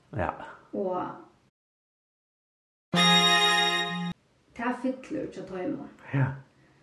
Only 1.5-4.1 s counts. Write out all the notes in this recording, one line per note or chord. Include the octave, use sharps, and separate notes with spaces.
F3 F4 G#4 A#6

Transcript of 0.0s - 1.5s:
Ja. Og